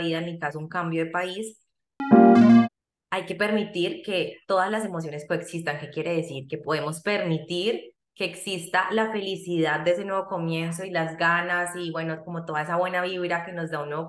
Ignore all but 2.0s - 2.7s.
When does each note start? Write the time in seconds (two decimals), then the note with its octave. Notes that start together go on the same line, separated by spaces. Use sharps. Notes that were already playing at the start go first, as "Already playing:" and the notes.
Already playing: C#4
2.11 G3 A#3 F4
2.35 A#2 A#3
2.41 G#3
2.49 A#3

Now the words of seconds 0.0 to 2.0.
vida, en mi caso un cambio de país,